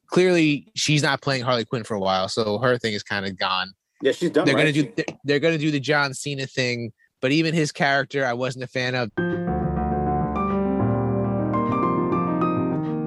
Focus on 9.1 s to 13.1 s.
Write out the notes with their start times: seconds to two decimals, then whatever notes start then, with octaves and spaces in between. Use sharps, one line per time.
9.17 F3 G6
9.33 F3
9.47 D2
9.62 D2
9.77 D2
9.92 D2
10.06 D3
10.21 D2
10.36 G3 D6
10.50 G3
10.65 C4
10.80 A#2
10.94 G3
11.09 G3
11.24 G3
11.39 D#4
11.53 A#3 C6
11.68 C3 D6
11.82 F3 C6
11.98 F3
12.12 F3 D6
12.27 D#4
12.41 F3 D#6
12.56 C3
12.71 D#3
12.86 A#3